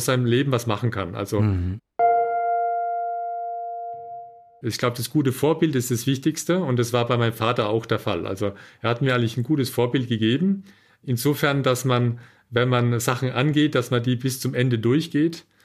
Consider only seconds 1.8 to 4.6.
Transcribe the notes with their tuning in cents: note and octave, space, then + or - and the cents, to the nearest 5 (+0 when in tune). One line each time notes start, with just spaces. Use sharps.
A#4 +0 F5 +0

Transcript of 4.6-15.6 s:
ich glaube, das gute Vorbild ist das Wichtigste und das war bei meinem Vater auch der Fall. Also er hat mir eigentlich ein gutes Vorbild gegeben. Insofern, dass man, wenn man Sachen angeht, dass man die bis zum Ende durchgeht